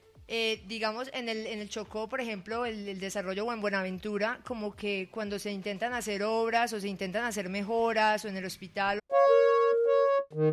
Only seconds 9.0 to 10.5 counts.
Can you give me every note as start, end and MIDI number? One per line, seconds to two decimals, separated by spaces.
9.12 9.71 73
9.12 9.28 77
9.28 10.04 70
9.86 10.18 73
10.33 10.49 51